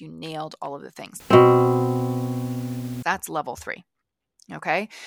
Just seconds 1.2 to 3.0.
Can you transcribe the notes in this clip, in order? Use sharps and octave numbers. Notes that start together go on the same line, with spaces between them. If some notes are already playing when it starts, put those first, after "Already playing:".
B2 C4